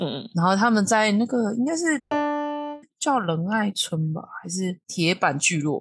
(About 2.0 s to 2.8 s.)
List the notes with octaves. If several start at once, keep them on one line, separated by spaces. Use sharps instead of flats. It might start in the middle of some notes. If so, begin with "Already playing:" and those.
D4